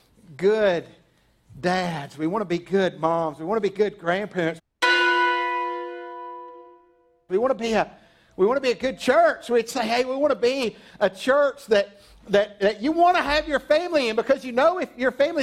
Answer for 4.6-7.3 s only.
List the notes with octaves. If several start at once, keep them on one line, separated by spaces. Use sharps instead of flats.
F4 B4 B5